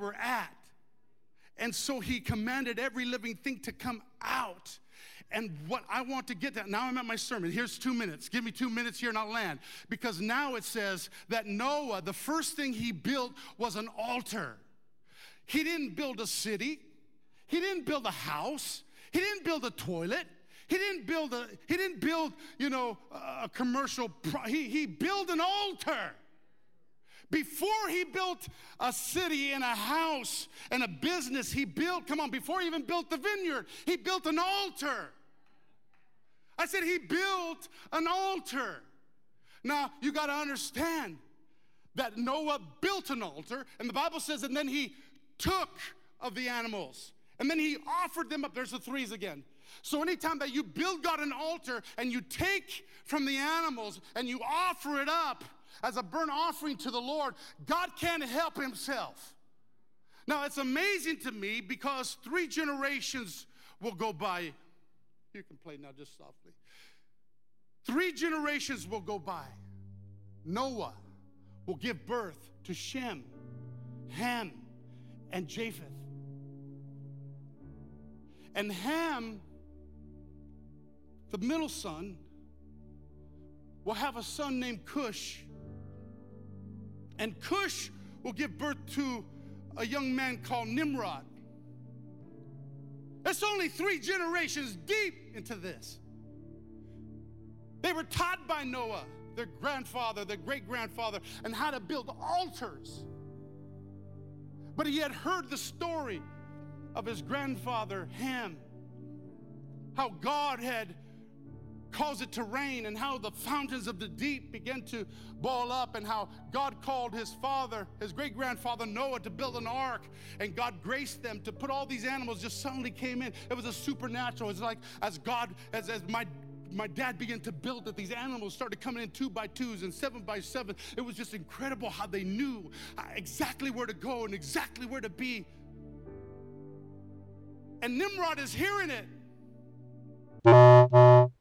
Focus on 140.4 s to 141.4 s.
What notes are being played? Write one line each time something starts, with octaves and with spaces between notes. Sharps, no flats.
A#2
B2
B2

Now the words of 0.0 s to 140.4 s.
were at. And so he commanded every living thing to come out. And what I want to get to, now I'm at my sermon. Here's two minutes. Give me two minutes here and I'll land. Because now it says that Noah, the first thing he built was an altar. He didn't build a city, he didn't build a house, he didn't build a toilet. He didn't build a, he didn't build, you know, a commercial, pro, he, he built an altar. Before he built a city and a house and a business, he built, come on, before he even built the vineyard, he built an altar. I said he built an altar. Now, you got to understand that Noah built an altar, and the Bible says, and then he took of the animals, and then he offered them up. There's the threes again. So, anytime that you build God an altar and you take from the animals and you offer it up, as a burnt offering to the Lord, God can't help himself. Now, it's amazing to me because three generations will go by. You can play now just softly. Three generations will go by. Noah will give birth to Shem, Ham, and Japheth. And Ham, the middle son, will have a son named Cush. And Cush will give birth to a young man called Nimrod. It's only three generations deep into this. They were taught by Noah, their grandfather, their great grandfather, and how to build altars. But he had heard the story of his grandfather, Ham, how God had caused it to rain, and how the fountains of the deep began to boil up, and how God called his father, his great grandfather Noah, to build an ark, and God graced them to put all these animals just suddenly came in. It was a supernatural. It's like as God, as, as my my dad began to build that these animals started coming in two by twos and seven by seven. It was just incredible how they knew uh, exactly where to go and exactly where to be. And Nimrod is hearing it.